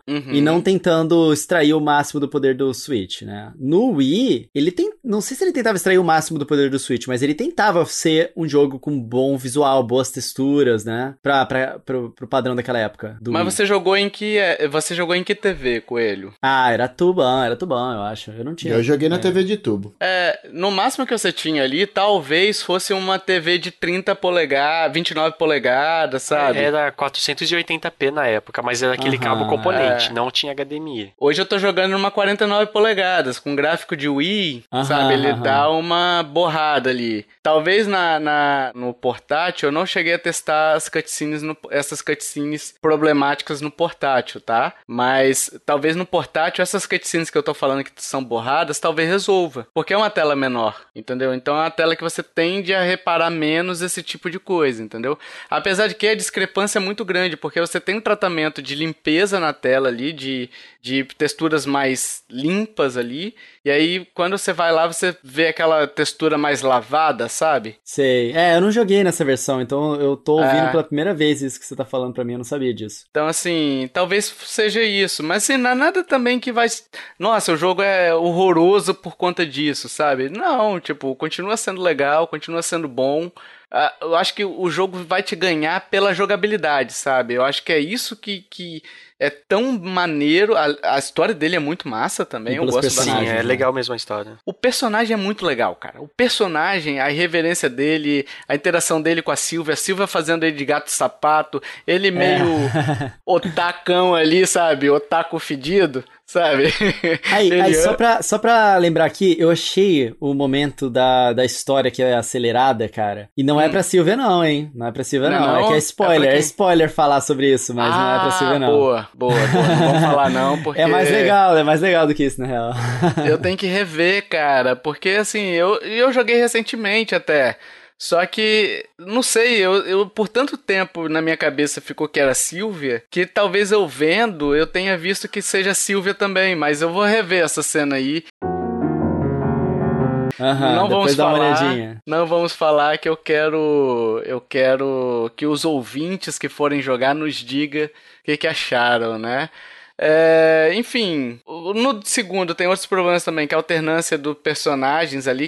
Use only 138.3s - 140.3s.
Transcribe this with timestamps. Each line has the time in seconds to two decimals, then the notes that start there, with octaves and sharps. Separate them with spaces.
138.42 F2 F#4
138.61 A#3
138.81 D#3 F4
139.01 F1
139.21 C#3
139.41 D#2
139.61 F#3
139.80 D#2
140.00 C3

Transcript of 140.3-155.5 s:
Aham, não vamos falar, não vamos falar que eu quero, eu quero que os ouvintes que forem jogar nos diga o que, que acharam, né? É, enfim, no segundo tem outros problemas também, que é a alternância dos personagens ali,